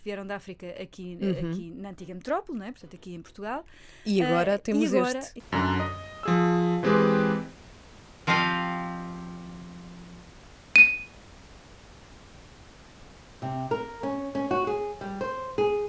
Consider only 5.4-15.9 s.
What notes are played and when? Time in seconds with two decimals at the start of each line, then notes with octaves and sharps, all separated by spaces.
5.52 F#2 D3 A#5
5.80 D#5
6.23 F3 G#4 E6
6.83 E3 G#3 C4 G4 G#4 B4
8.27 F3 C4 G4 D#5 F5
10.76 D#7
13.42 C3
13.71 A#4
14.03 C#4
14.35 C#4
14.51 F#4
14.67 G#4
15.01 G3
15.21 C5
15.58 G#4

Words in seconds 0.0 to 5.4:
vieram da África aqui, uhum. aqui na antiga metrópole, não é? portanto, aqui em Portugal. E agora uh, temos e agora, este.